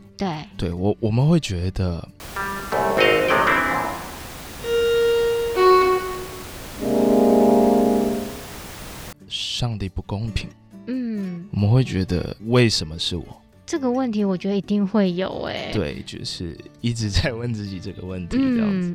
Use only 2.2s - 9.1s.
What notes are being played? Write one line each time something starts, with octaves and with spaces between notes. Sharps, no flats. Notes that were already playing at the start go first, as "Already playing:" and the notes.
G3
C2 F#2 A3
G#1 C4 F#4 G4 D#5 F5
A1 C3 G#3 A3 D5 G5
E3 C4 D4 E4
F#2 A#2
A#4
F#4
C3 G#3 A#3 D4